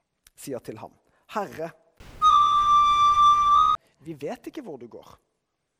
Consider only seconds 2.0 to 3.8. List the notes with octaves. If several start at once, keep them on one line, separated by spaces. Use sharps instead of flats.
D#6
D6
D#6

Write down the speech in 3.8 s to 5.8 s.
vi vet ikke hvor du går.